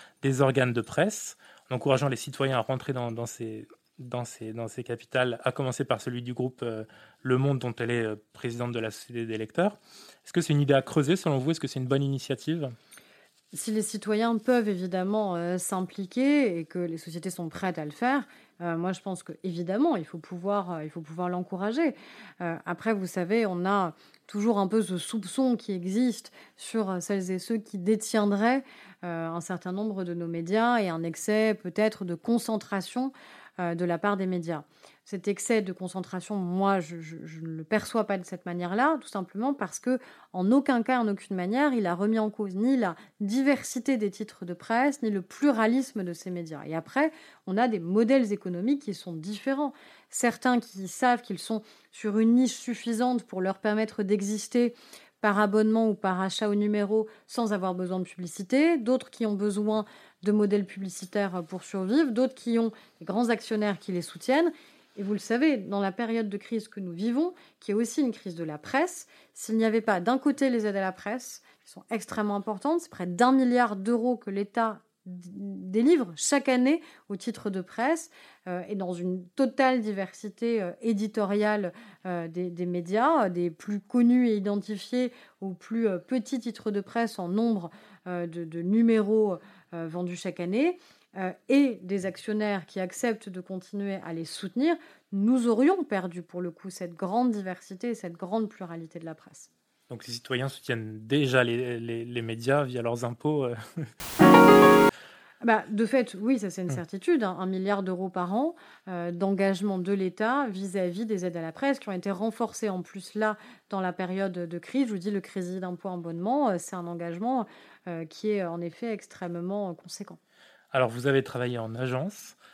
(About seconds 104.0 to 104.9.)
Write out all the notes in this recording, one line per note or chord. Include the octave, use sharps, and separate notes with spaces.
D#3 F#3 A#3 C#4
A#4
G#4
C#5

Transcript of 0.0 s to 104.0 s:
des organes de presse, en encourageant les citoyens à rentrer dans, ces, dans, ces, dans ces capitales, à commencer par celui du groupe euh, Le Monde dont elle est euh, présidente de la Société des lecteurs. Est-ce que c'est une idée à creuser selon vous? Est-ce que c'est une bonne initiative? Si les citoyens peuvent évidemment s'impliquer et que les sociétés sont prêtes à le faire, euh, moi, je pense que évidemment, il faut pouvoir, euh, il faut pouvoir l'encourager. Euh, après, vous savez, on a toujours un peu ce soupçon qui existe sur celles et ceux qui détiendraient un certain nombre de nos médias et un excès peut-être de concentration de la part des médias cet excès de concentration, moi, je, ne le perçois pas de cette manière-là, tout simplement parce que, en aucun cas, en aucune manière, il a remis en cause ni la diversité des titres de presse, ni le pluralisme de ces médias. Et après, on a des modèles économiques qui sont différents. Certains qui savent qu'ils sont sur une niche suffisante pour leur permettre d'exister par abonnement ou par achat au numéro sans avoir besoin de publicité, d'autres qui ont besoin de modèles publicitaires pour survivre, d'autres qui ont des grands actionnaires qui les soutiennent. Et vous le savez, dans la période de crise que nous vivons, qui est aussi une crise de la presse, s'il n'y avait pas d'un côté les aides à la presse, qui sont extrêmement importantes, c'est près d'un milliard d'euros que l'État délivre chaque année au titre de presse euh, et dans une totale diversité euh, éditoriale euh, des, médias, des plus connus et identifiés aux plus petits titres de presse en nombre de, numéros vendus chaque année. Et des actionnaires qui acceptent de continuer à les soutenir, nous aurions perdu pour le coup cette grande diversité et cette grande pluralité de la presse. Donc les citoyens soutiennent déjà les, médias via leurs impôts.